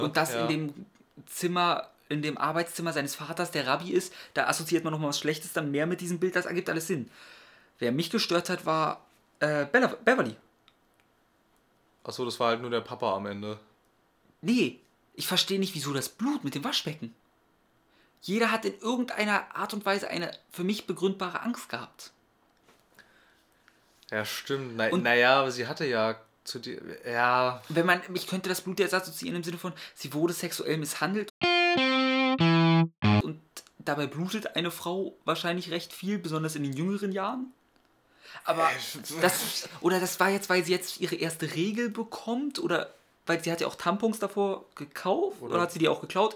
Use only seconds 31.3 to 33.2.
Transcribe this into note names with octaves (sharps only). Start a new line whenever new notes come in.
F4
C4
E3
G#2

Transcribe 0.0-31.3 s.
Und das Ja. in dem Zimmer, in dem Arbeitszimmer seines Vaters, der Rabbi ist, da assoziiert man nochmal was Schlechtes dann mehr mit diesem Bild, das ergibt alles Sinn. Wer mich gestört hat, war äh, Bella, Beverly. Achso, das war halt nur der Papa am Ende. Nee, ich verstehe nicht, wieso das Blut mit dem Waschbecken. Jeder hat in irgendeiner Art und Weise eine für mich begründbare Angst gehabt. Ja, stimmt. Na, naja, aber sie hatte ja zu dir. Ja. Wenn man, ich könnte das Blut jetzt assoziieren im Sinne von, sie wurde sexuell misshandelt